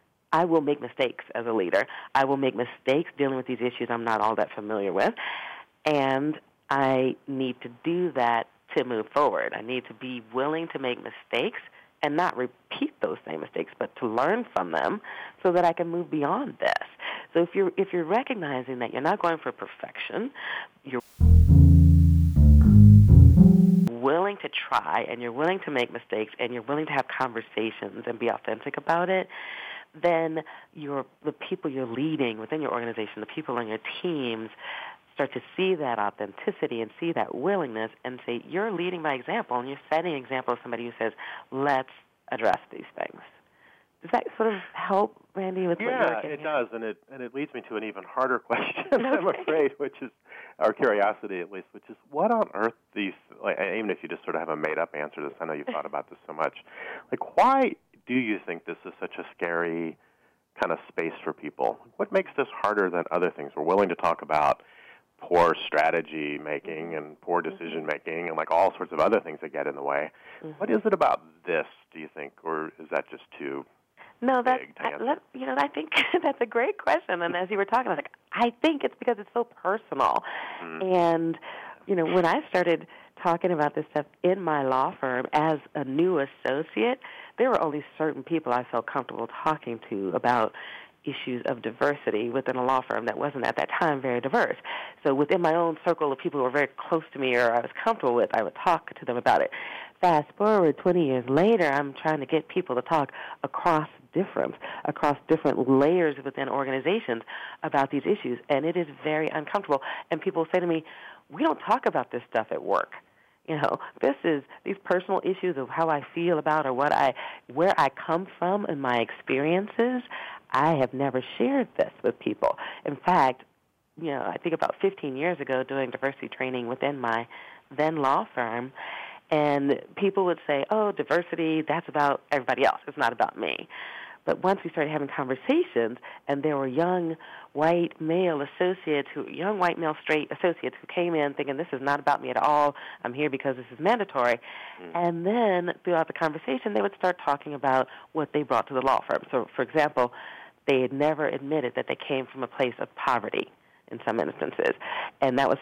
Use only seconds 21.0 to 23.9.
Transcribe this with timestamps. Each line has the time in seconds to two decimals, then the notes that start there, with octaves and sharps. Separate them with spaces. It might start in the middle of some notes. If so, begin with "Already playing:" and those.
21.21 E1
21.48 E2 C#3
22.36 D2
22.64 G#1 G#2
23.08 A#1 E2 C#3
23.37 F3 G3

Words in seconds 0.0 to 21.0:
I will make mistakes as a leader. I will make mistakes dealing with these issues I'm not all that familiar with. And I need to do that to move forward. I need to be willing to make mistakes and not repeat those same mistakes, but to learn from them so that I can move beyond this. So if you're if you're recognizing that you're not going for perfection, you're